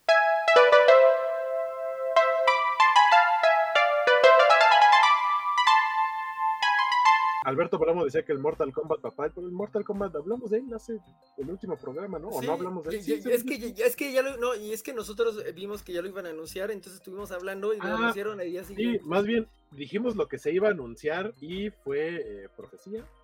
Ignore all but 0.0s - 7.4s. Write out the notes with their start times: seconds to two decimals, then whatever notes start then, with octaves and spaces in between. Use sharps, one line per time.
0.09 E5 G#5
0.48 E5
0.56 B4 D5
0.72 B4 D5
0.88 C5 E5
2.16 C5 E5
2.47 B5 D6
2.80 A5 C6
2.96 G#5 B5
3.11 F5 A5
3.43 E5 G#5
3.75 D5 F5
4.07 B4 D5
4.24 C5 E5
4.39 D5 F5
4.50 E5 G#5
4.61 F5 A5
4.71 G#5 B5
4.81 G#5 B5
4.92 A5 C6
5.03 B5 D6
5.58 B5
5.67 A5 C6
6.62 G#5 B5
6.79 C6
6.92 B5
7.05 A5 C6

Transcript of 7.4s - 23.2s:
Alberto Bramo decía que el Mortal Kombat, papá, pero el Mortal Kombat hablamos de él hace el último programa, ¿no? O no hablamos de él. Sí, sí, es, que, es que ya lo, no, y es que nosotros vimos que ya lo iban a anunciar, entonces estuvimos hablando y lo Ah, anunciaron el día Sí, más bien dijimos lo que se iba a anunciar y fue eh, profecía.